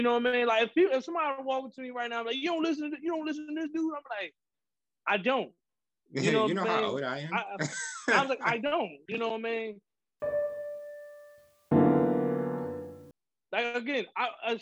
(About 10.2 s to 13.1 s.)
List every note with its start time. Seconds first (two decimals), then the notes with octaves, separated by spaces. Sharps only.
10.22 D5
11.71 F#2 D3 E3 A#3 B3 F4